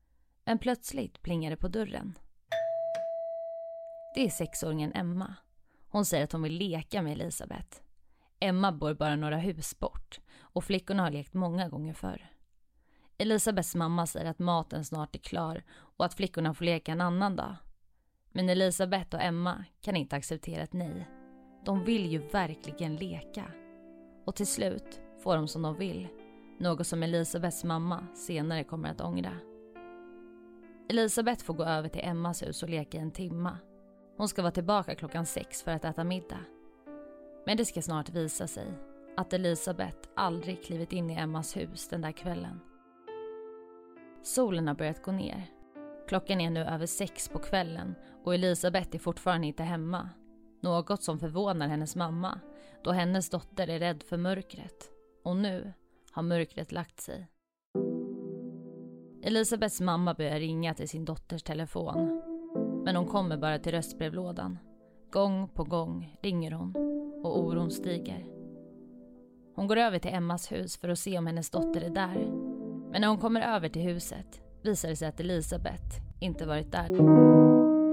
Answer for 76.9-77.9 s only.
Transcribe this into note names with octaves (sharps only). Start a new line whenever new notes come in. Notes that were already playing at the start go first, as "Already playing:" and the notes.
Already playing: F#3
D#3
D#4
B3
D#3